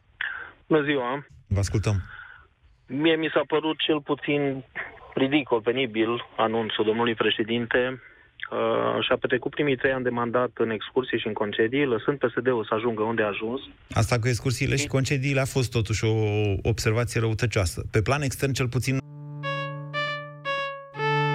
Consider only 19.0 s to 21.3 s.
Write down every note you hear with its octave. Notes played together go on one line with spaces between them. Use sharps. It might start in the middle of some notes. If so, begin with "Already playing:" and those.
Already playing: D3
C#5
D5
C#5
D3 A4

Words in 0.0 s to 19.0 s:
Bună ziua! Vă ascultăm! Mie mi s-a părut cel puțin ridicol, penibil anunțul domnului președinte uh, și-a petrecut primii trei ani de mandat în excursii și în concedii, lăsând PSD-ul să ajungă unde a ajuns. Asta cu excursiile și concediile a fost totuși o observație răutăcioasă. Pe plan extern, cel puțin...